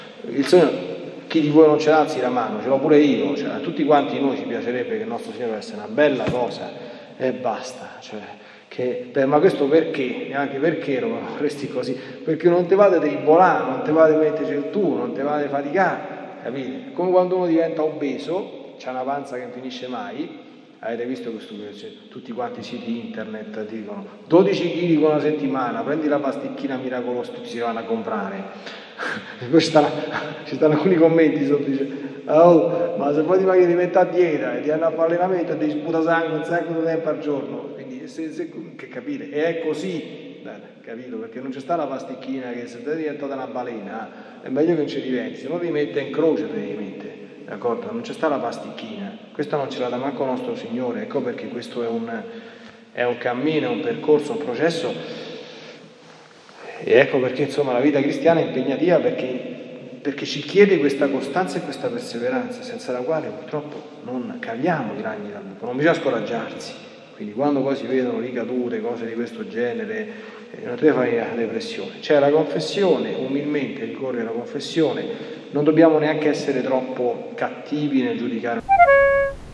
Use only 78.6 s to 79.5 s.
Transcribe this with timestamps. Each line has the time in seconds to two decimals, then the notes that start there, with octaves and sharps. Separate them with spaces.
78.69 G5
78.78 F5
78.86 C#5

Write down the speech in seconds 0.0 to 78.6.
Il sogno, chi di voi non ce l'ha, alzi la mano, ce l'ho pure io, cioè, a tutti quanti noi ci piacerebbe che il nostro Signore fosse una bella cosa e basta, cioè, che, beh, ma questo perché? Neanche perché lo vorresti così? Perché non ti vade tribolare, non ti vade metterci il tuo, non ti vade faticare, capite? Come quando uno diventa obeso, c'è una panza che non finisce mai, Avete visto questo? Tutti quanti i siti internet dicono 12 kg con una settimana, prendi la pasticchina miracolosa, tutti si vanno a comprare. poi ci stanno, ci stanno, alcuni commenti sotto, dice, oh, ma se poi ti paghi di a dieta e ti hanno a fare allenamento e ti sputa sangue un sacco di tempo al giorno, quindi se, se, che capire, e è così, capito? Perché non c'è sta la pasticchina che se te diventata una balena è meglio che non ci diventi, se no ti mette in croce, te devi mettere. D'accordo? Non c'è sta la pasticchina, questa non ce l'ha da manco nostro Signore, ecco perché questo è un, è un cammino, un percorso, un processo e ecco perché insomma la vita cristiana è impegnativa perché, perché ci chiede questa costanza e questa perseveranza, senza la quale purtroppo non caviamo i ragni dal buco, non bisogna scoraggiarsi. Quindi quando poi si vedono ricadute, cose di questo genere, non deve fare la depressione. C'è la confessione, umilmente ricorrere alla confessione, non dobbiamo neanche essere troppo cattivi nel giudicare